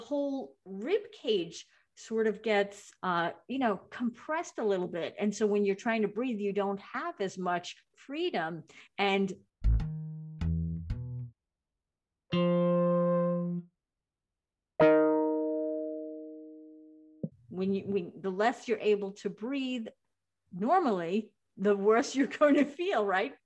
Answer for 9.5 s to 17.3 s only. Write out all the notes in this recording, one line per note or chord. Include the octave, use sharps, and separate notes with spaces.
A1
D#3
E2
B2
F3 C5
D#4 A#4 D#5